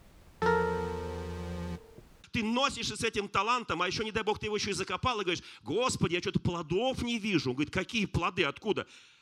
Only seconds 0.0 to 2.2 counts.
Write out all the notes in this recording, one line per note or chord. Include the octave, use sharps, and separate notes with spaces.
E2 F3 A4 A#4